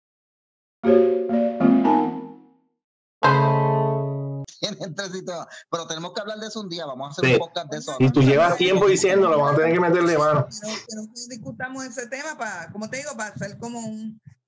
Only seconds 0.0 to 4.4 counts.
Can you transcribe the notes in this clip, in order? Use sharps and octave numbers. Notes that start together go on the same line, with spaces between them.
A#3 F#4 G4 C5 C#5
A#3 D5
E3 G#3 A#3 C4 F4
B3 D#4 A#4 G#5 A5
C#3 A3 C#4 C5 D#5 B5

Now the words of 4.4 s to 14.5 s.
tienen tres sistemas. Pero tenemos que hablar de eso un día. Vamos a hacer Sí. un podcast de eso. Y tú llevas tiempo diciéndolo, vamos a tener que meterle mano. Pero que no discutamos ese tema para, como te digo, para hacer como un,